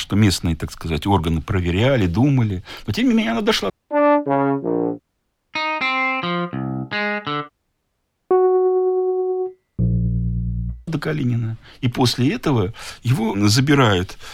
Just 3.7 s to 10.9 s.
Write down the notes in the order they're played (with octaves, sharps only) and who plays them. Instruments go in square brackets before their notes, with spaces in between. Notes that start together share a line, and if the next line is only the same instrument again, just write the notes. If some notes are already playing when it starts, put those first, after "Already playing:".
[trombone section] D4
C#3
A#1
[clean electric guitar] D#4
C4
F3
C2
G#3
D3
[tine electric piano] F#4
A#1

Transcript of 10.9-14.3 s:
до Калинина. И после этого его забирает